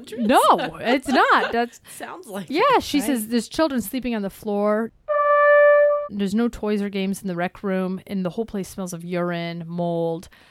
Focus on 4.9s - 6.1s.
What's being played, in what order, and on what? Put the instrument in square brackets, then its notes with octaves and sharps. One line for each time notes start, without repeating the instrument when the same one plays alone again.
[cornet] D5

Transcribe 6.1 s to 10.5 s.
There's no toys or games in the rec room, and the whole place smells of urine, mold.